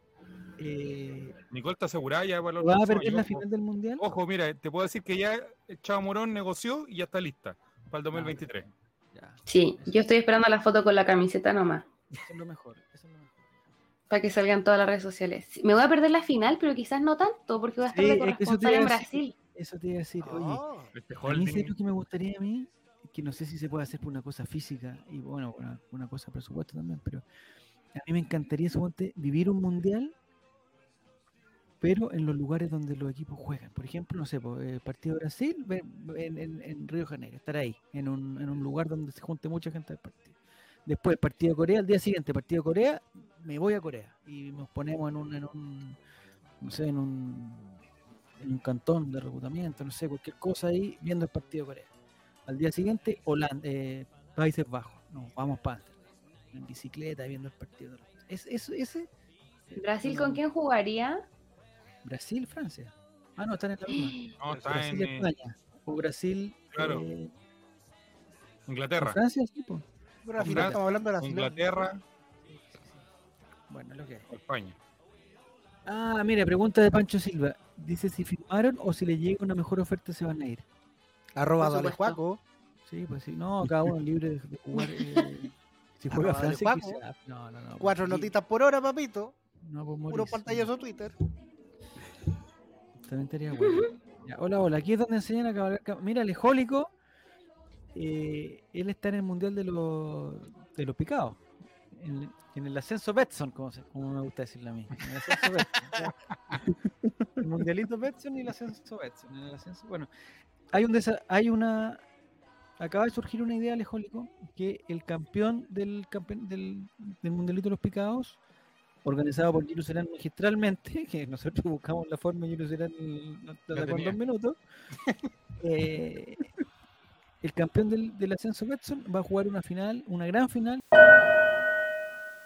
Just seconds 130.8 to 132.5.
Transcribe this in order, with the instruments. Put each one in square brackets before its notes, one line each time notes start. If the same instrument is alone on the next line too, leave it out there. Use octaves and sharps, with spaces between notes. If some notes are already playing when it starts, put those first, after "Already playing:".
[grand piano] D#5 F#6